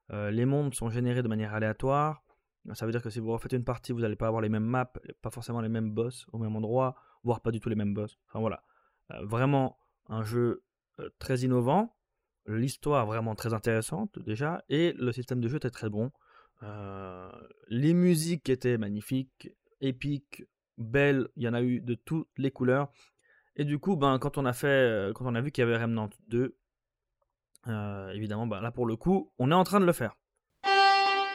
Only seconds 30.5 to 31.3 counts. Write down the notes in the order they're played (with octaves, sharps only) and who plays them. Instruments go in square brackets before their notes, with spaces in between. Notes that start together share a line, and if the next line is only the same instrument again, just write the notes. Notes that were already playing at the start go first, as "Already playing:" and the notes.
[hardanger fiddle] G4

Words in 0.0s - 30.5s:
euh, les mondes sont générés de manière aléatoire. Ça veut dire que si vous refaites une partie, vous n'allez pas avoir les mêmes maps, pas forcément les mêmes boss au même endroit, voire pas du tout les mêmes boss. Enfin voilà, euh, vraiment un jeu euh, très innovant, l'histoire vraiment très intéressante déjà, et le système de jeu était très bon. les musiques étaient magnifiques, épiques, belles, il y en a eu de toutes les couleurs. Et du coup, ben, quand on a euh, vu qu'il y avait Remnant 2, euh, évidemment, ben, là pour le coup, on est en train de le faire.